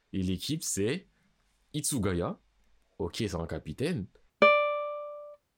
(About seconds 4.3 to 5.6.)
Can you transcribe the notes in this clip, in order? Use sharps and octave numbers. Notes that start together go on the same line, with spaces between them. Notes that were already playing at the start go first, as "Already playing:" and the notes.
D5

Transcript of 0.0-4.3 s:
Et l'équipe, c'est Itsugaya. Ok, c'est un capitaine.